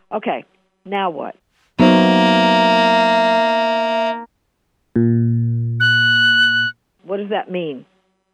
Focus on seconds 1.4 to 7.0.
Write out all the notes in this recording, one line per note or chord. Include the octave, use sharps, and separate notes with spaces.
F#3 A#3 B3 D#4 C5 E5
A#2
F#6